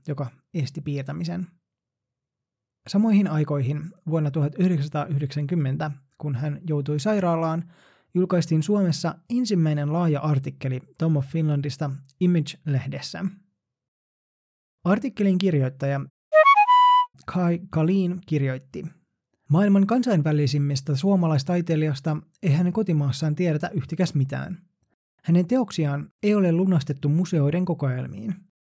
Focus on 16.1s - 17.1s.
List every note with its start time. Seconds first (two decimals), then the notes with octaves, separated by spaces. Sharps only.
16.33 D#5
16.45 C#6
16.56 G#5
16.67 B5